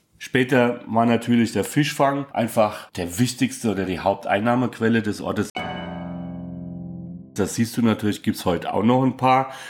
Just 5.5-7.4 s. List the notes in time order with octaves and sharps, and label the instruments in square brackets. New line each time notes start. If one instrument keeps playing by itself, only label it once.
[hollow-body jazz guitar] C2 F2 F#5